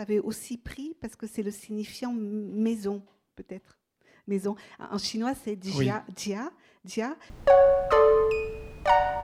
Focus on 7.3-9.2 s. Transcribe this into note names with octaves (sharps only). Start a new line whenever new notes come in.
C#5 F#5
A4 D5 C6 D#6
D#7
D5 F#5 A#5